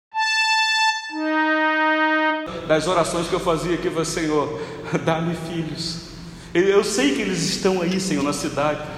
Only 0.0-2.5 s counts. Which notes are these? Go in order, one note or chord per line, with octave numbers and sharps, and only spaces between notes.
A5
D#4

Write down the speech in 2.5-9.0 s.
das orações que eu fazia aqui foi: Senhor, dá-me filhos. Eu sei que eles estão aí, Senhor, na cidade.